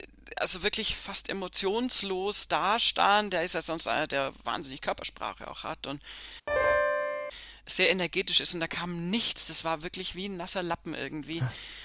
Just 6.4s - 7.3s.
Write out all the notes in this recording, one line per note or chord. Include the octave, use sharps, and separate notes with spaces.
D5
C5
D5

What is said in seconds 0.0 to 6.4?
also wirklich fast emotionslos dastand. Der ist ja sonst einer, der wahnsinnig Körpersprache auch hat und